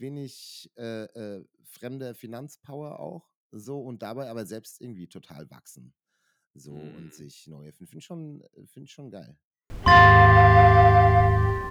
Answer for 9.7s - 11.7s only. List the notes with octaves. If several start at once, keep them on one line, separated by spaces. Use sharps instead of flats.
D#2 G#2 G4 F5 C6 A6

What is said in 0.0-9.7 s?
wenig äh, äh, fremder Finanzpower auch, so und dabei aber selbst irgendwie total wachsen. So mm. und sich neu erfinden. Finde ich schon, find schon geil.